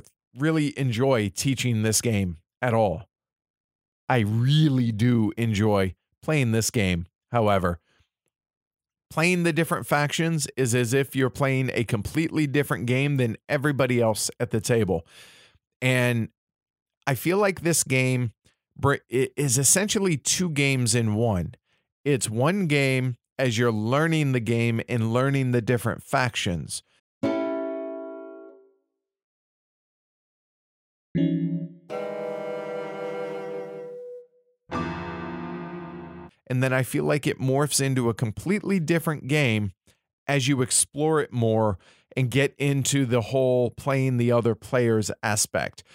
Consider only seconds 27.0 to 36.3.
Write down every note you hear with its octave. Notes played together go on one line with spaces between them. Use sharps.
C#4 E4 G4 A4
E3 F3 C#4 D#4
D#3 E3 G3 G#3 B4
G1 E2 F3 D6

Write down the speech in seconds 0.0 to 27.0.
really enjoy teaching this game at all. I really do enjoy playing this game, however playing the different factions is as if you're playing a completely different game than everybody else at the table. And I feel like this game is essentially two games in one. It's one game as you're learning the game and learning the different factions.